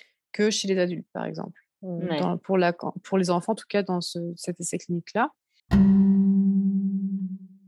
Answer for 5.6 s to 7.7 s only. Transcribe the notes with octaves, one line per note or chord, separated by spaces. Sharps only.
F#3 G3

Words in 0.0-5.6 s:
que chez les adultes par exemple dans, pour la pour les enfants en tout cas dans ce, cet essai clinique là